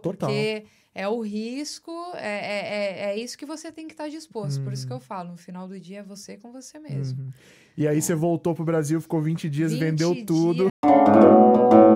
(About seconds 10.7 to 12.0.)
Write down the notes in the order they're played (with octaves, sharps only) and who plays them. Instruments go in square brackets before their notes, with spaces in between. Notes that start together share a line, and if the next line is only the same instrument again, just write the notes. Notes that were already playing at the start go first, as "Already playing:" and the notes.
[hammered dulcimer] D3
C#3
G#2
A2
B2
B2
A2